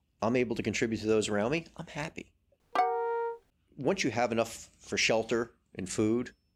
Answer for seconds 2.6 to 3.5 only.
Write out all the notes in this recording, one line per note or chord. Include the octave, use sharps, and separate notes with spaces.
G4 A#4 F#5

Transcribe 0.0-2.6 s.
I'm able to contribute to those around me, I'm happy.